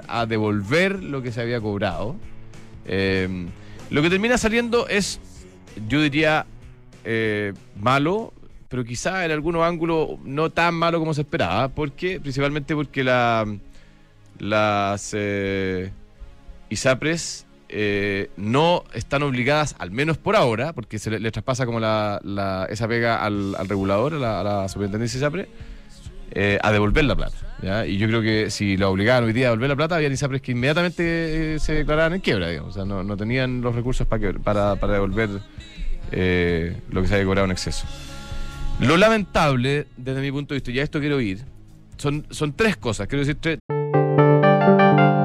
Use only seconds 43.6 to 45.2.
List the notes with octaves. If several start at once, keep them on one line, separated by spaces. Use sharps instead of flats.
D3 A4
D3 G4 C5
D3 A4 D5
G3 D5 G5
F5 A5
G3
D5 G5
D3
C5 F5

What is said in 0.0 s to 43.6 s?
a devolver lo que se había cobrado. Eh, lo que termina saliendo es, yo diría, malo, pero quizá en algunos ángulos no tan malo como se esperaba, porque principalmente porque la, las ISAPRES eh, no están obligadas, al menos por ahora, porque se le, le traspasa como la, la- esa pega al, al regulador, a la, a la superintendencia ISAPRE, eh, a devolver la plata. ¿ya? Y yo creo que si lo obligaban hoy día a devolver la plata, había ISAPRES que inmediatamente eh, se declaraban en quiebra, digamos. O sea, no, no tenían los recursos para, que- para, para devolver eh, lo que se había cobrado en exceso. Lo lamentable, desde mi punto de vista, y a esto quiero ir, son, son tres cosas, quiero decir tres,